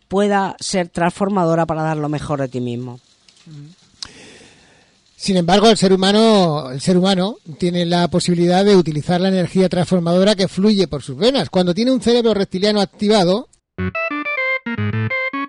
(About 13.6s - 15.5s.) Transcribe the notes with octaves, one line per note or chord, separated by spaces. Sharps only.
F#2
E5
D4
D5
C5
A#3
G#2
A2
C5
C#4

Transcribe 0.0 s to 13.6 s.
pueda ser transformadora para dar lo mejor de ti mismo. Sin embargo, el ser humano, el ser humano tiene la posibilidad de utilizar la energía transformadora que fluye por sus venas. Cuando tiene un cerebro reptiliano activado